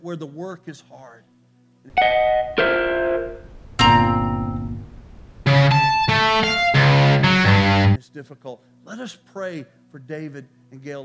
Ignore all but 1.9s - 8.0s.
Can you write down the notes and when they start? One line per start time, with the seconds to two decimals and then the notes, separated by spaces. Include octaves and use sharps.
1.98 D#5 F#5
2.58 F4 A#4 C5 E5
3.79 G1 A#2 C4 A#5
5.46 C#3
5.71 A5
6.09 A3
6.43 F5
6.74 C#2
7.24 F#3
7.45 G2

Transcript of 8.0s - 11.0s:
it's difficult. Let us pray for David and Gail.